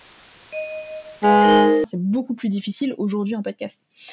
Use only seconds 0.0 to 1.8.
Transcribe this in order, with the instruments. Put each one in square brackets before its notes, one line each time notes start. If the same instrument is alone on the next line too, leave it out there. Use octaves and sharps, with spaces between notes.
[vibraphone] D#5
[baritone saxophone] G#3 [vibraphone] B4 F5
[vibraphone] D#4 A#4 C5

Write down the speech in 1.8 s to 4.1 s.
C'est beaucoup plus difficile aujourd'hui en podcast.